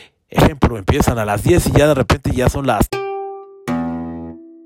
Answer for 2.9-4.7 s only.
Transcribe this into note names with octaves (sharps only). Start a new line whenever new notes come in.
G4
E2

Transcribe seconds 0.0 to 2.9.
ejemplo, empiezan a las 10 y ya de repente ya son las